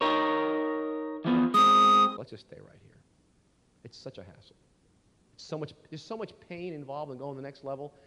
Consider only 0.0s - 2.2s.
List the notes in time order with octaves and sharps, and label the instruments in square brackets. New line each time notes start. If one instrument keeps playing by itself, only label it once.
[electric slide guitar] D#4 A#4 C#5
E3 F3 B3
[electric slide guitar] G#3 C4 [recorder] D#6